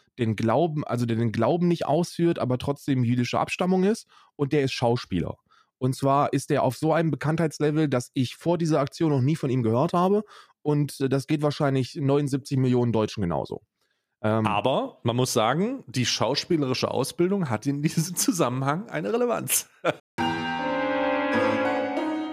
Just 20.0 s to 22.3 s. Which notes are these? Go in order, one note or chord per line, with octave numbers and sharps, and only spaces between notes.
E2 G5 F7
C#4 D4 C5
A2 B4 G#6
F#5
D#4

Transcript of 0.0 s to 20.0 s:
den Glauben, also der den Glauben nicht ausführt, aber trotzdem jüdischer Abstammung ist und der ist Schauspieler. Und zwar ist der auf so einem Bekanntheitslevel, dass ich vor dieser Aktion noch nie von ihm gehört habe und das geht wahrscheinlich 79 Millionen Deutschen genauso. Ähm, Aber man muss sagen, die schauspielerische Ausbildung hat in diesem Zusammenhang eine Relevanz.